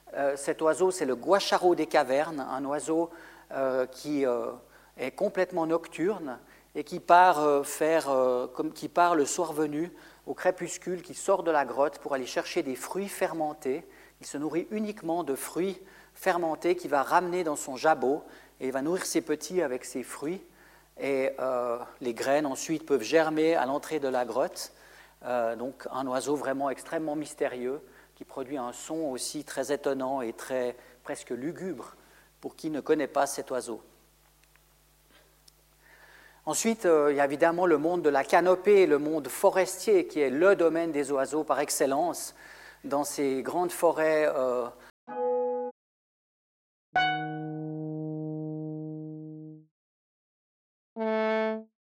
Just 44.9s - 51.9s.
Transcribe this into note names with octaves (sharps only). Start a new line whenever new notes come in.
B3 G#4 B4 D#5
D#3 F#5
A3